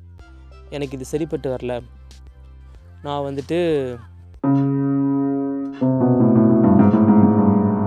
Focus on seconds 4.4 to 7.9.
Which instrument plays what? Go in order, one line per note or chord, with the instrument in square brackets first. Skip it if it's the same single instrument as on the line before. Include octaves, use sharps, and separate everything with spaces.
[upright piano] C#3
C3
B2
A2
A2
A2
G2
G#2
A2
G#2
G#2
G2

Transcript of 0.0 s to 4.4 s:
எனக்கு இது சரிப்பட்டு வரல. நான் வந்துட்டு